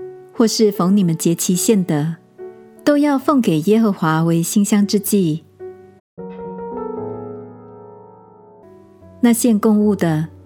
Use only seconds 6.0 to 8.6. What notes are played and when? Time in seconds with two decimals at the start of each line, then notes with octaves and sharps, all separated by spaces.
6.18 F#3 A#4
6.39 A#4
6.44 F#3
6.58 A#4
6.71 B3 G#4
6.77 A4
6.97 A2 G#4
7.13 G#4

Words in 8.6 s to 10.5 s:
那献供物的，